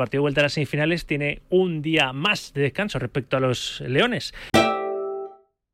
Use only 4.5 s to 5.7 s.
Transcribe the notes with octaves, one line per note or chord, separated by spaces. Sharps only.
G4 E5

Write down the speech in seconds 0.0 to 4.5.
partido de vuelta a las semifinales, tiene un día más de descanso respecto a los Leones.